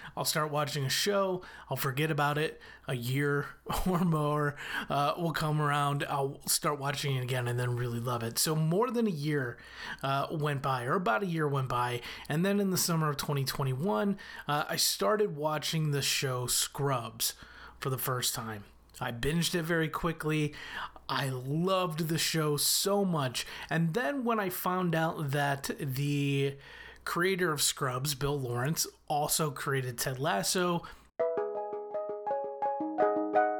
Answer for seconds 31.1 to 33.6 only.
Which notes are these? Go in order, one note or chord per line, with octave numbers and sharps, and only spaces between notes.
B4 E5
G#4
D#5 G#5
G#4
D#5 G#5
G#4
C#5 G#5
G#4
C#5 G#5
D#4
G#4 D#5 F#5
D#4
G#4 D#5 F#5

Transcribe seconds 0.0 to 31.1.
I'll start watching a show, I'll forget about it. A year or more uh, will come around. I'll start watching it again and then really love it. So, more than a year uh, went by, or about a year went by. And then in the summer of 2021, uh, I started watching the show Scrubs for the first time. I binged it very quickly. I loved the show so much. And then when I found out that the creator of Scrubs, Bill Lawrence, also created Ted Lasso,